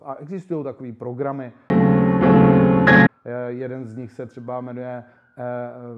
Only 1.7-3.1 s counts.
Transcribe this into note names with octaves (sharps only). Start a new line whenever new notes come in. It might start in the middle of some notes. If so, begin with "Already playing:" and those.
Already playing: D#2 C#3 F#3 A3 C4 A#6
D#2 C#3 F#3 A3 C4
C#3 F#3 A3 C4 G#6 A#6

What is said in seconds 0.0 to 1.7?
A existují takové programy,